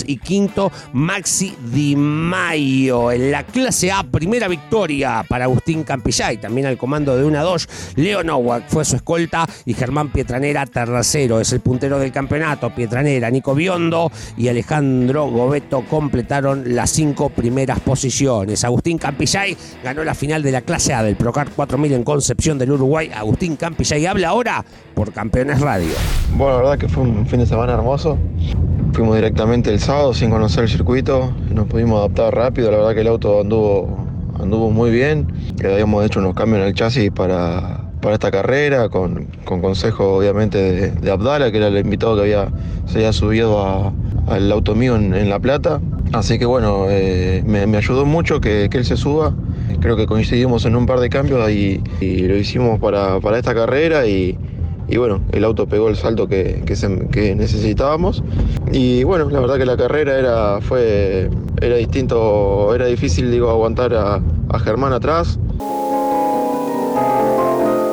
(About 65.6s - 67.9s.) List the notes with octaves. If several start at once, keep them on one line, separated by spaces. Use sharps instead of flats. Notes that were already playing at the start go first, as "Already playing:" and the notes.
Already playing: G#3 C#4 A4
F3
G#3 C#4
D#3 B4
G3 B3
D#3 B4
A#4
G3 B3
A4
C3 G#4
G4
F3 A3 D4
C3 F4
A#4
F3 A3 D4
D#5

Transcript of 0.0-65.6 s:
Y quinto Maxi Di Maio. En la clase A, primera victoria para Agustín Campillay. También al comando de una Dodge. Leo Nowak fue su escolta. Y Germán Pietranera, tercero. Es el puntero del campeonato. Pietranera, Nico Biondo y Alejandro Gobeto completaron las cinco primeras posiciones. Agustín Campillay ganó la final de la clase A del Procar 4000 en Concepción del Uruguay. Agustín Campillay habla ahora por Campeones Radio. Bueno, la verdad que fue un fin de semana hermoso. Fuimos directamente el sábado sin conocer el circuito, nos pudimos adaptar rápido, la verdad que el auto anduvo, anduvo muy bien, que habíamos hecho unos cambios en el chasis para, para esta carrera, con, con consejo obviamente de, de, Abdala, que era el invitado que había, se había subido a, al auto mío en, La Plata. Así que bueno, eh, me, ayudó mucho que, él se suba. Creo que coincidimos en un par de cambios y, y lo hicimos para, para esta carrera y, y, bueno, el auto pegó el salto que, que, necesitábamos. Y bueno, la verdad que la carrera era, fue, era distinto, era difícil digo, aguantar a, a Germán atrás,